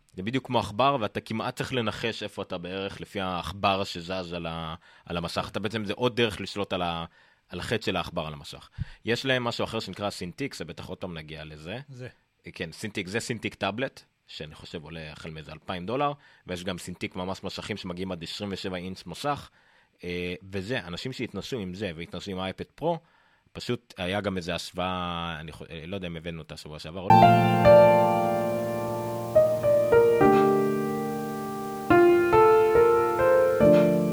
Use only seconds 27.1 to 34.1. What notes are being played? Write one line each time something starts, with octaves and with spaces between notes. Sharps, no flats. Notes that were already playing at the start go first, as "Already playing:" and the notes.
Already playing: A#2 F3 A3 G5 A5
F5
D5
D#5
D5
A#4
D3 A3 G4
F4
A4
A#4
C5
D3 F3 A3 D5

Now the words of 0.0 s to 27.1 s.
זה בדיוק כמו עכבר, ואתה כמעט צריך לנחש איפה אתה בערך לפי העכבר שזז על, ה, על המסך. אתה בעצם, זה עוד דרך לשלוט על, ה, על החץ של העכבר על המסך. יש להם משהו אחר שנקרא Cintiq, זה בטח עוד פעם נגיע לזה. זה. כן, Cintiq זה Cintiq tablet, שאני חושב עולה החל מאיזה 2,000 דולר, ויש גם Cintiq ממש מסכים שמגיעים עד 27 אינץ מסך, אה, וזה, אנשים שהתנסו עם זה והתנסו עם האייפד פרו, פשוט היה גם איזה השוואה, אני אה, לא יודע אם הבאנו אותה שבוע שעבר או